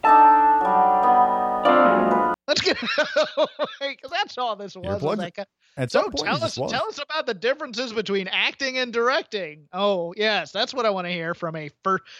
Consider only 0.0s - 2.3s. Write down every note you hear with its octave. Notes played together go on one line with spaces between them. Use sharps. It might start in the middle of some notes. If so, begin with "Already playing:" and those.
D4 D#4 A4 A5
F#3 G3
B3 D#4
F3 C4 D4 D5 F5
A#2 F#3 G#3
B4